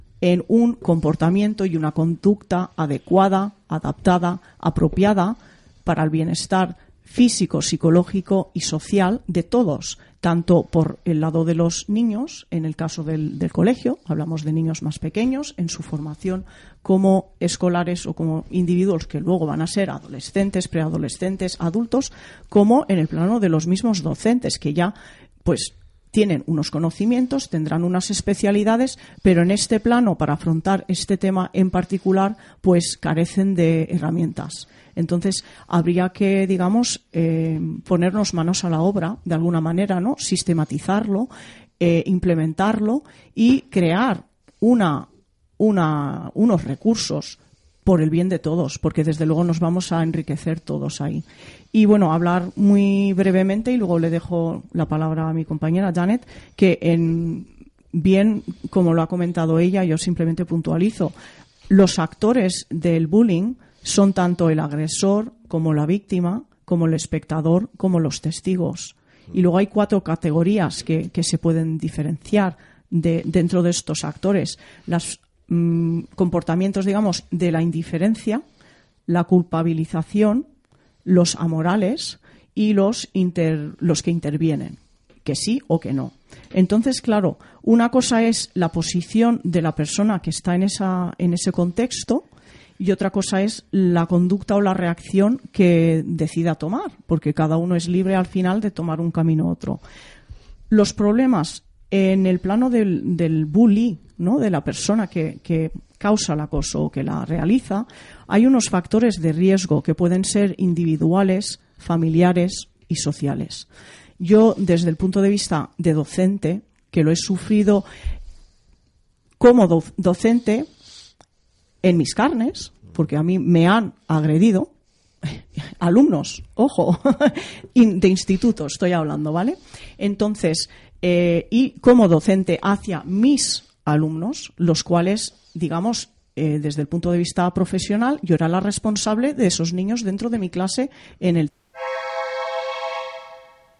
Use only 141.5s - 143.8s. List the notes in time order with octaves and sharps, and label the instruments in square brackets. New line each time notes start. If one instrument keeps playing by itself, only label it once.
[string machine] C5 E5 G#5 A#5 C#6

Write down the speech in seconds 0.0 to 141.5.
en un comportamiento y una conducta adecuada, adaptada, apropiada para el bienestar físico, psicológico y social de todos, tanto por el lado de los niños, en el caso del, del, colegio, hablamos de niños más pequeños, en su formación como escolares o como individuos que luego van a ser adolescentes, preadolescentes, adultos, como en el plano de los mismos docentes, que ya pues tienen unos conocimientos, tendrán unas especialidades, pero en este plano, para afrontar este tema en particular, pues carecen de herramientas. Entonces, habría que, digamos, eh, ponernos manos a la obra, de alguna manera, ¿no? Sistematizarlo, eh, implementarlo y crear una, una, unos recursos por el bien de todos, porque desde luego nos vamos a enriquecer todos ahí. Y bueno, hablar muy brevemente y luego le dejo la palabra a mi compañera Janet, que en bien, como lo ha comentado ella, yo simplemente puntualizo, los actores del bullying son tanto el agresor como la víctima, como el espectador, como los testigos. Y luego hay cuatro categorías que, que se pueden diferenciar de, dentro de estos actores. Los mmm, comportamientos, digamos, de la indiferencia, la culpabilización, los amorales y los, inter, los que intervienen, que sí o que no. Entonces, claro, una cosa es la posición de la persona que está en, esa, en ese contexto y otra cosa es la conducta o la reacción que decida tomar, porque cada uno es libre al final de tomar un camino u otro. Los problemas en el plano del, del bully, ¿no? de la persona que, que, causa el acoso o que la realiza, hay unos factores de riesgo que pueden ser individuales, familiares y sociales. Yo, desde el punto de vista de docente, que lo he sufrido como do docente en mis carnes, porque a mí me han agredido, alumnos, ojo, de instituto estoy hablando, ¿vale? Entonces, eh, y como docente hacia mis alumnos, los cuales, digamos, eh, desde el punto de vista profesional, yo era la responsable de esos niños dentro de mi clase en el